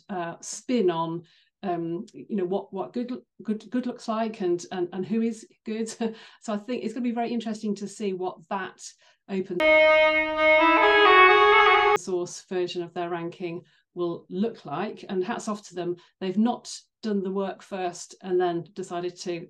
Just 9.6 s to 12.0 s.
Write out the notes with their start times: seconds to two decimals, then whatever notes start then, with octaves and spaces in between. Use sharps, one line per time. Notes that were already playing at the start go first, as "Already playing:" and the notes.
Already playing: D#4
10.36 D#4
10.59 E4
10.77 A4
10.83 G#4
11.06 F#4
11.29 G#4
11.53 A4
11.59 G#4
11.67 F#4
11.74 G#4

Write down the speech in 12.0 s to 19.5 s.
source version of their ranking will look like. And hats off to them. They've not done the work first and then decided to